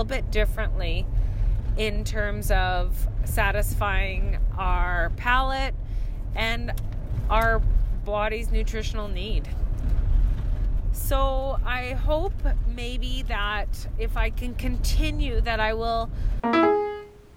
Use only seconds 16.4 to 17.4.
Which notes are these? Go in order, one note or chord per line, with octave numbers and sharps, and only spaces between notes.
A#3
E4
G#4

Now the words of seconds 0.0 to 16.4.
bit differently in terms of satisfying our palate and our body's nutritional need. So I hope maybe that if I can continue that I will